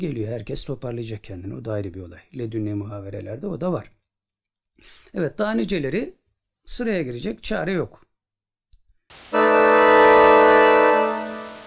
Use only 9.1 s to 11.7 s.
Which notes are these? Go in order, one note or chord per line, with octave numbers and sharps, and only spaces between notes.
A3 D#4 B4 D5 E6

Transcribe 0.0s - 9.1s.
geliyor. Herkes toparlayacak kendini. O da ayrı bir olay. Ledünni muhaverelerde o da var. Evet daha niceleri sıraya girecek. Çare yok.